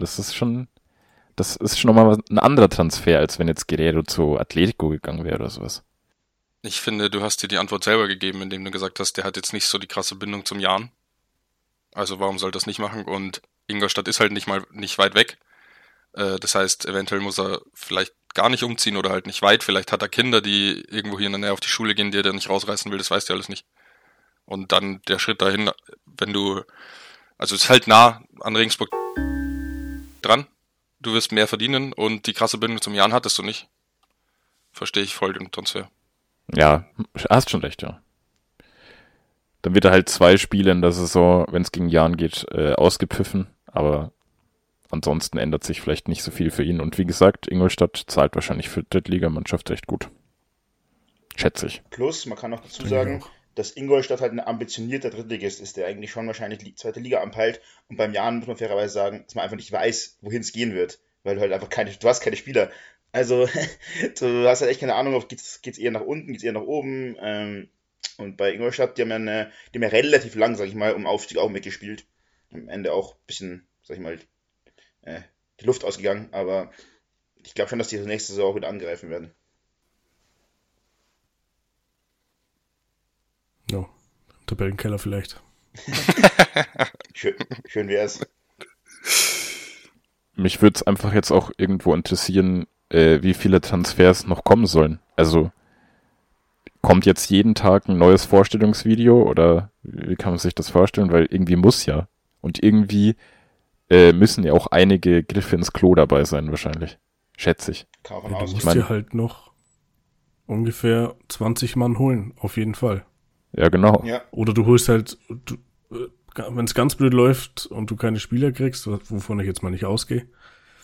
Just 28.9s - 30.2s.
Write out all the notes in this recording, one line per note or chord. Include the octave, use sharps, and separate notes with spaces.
F#4 G#4 A#4 G5 A5 C#6
C2 C#4 D#4 G6 A6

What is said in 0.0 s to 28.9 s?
das ist schon, das ist schon nochmal ein anderer Transfer, als wenn jetzt Guerrero zu Atletico gegangen wäre oder sowas. Ich finde, du hast dir die Antwort selber gegeben, indem du gesagt hast, der hat jetzt nicht so die krasse Bindung zum Jan. Also warum soll das nicht machen? Und Ingolstadt ist halt nicht mal nicht weit weg. Äh, das heißt, eventuell muss er vielleicht gar nicht umziehen oder halt nicht weit. Vielleicht hat er Kinder, die irgendwo hier in der Nähe auf die Schule gehen, die er nicht rausreißen will. Das weißt du alles nicht. Und dann der Schritt dahin, wenn du, also es ist halt nah an Regensburg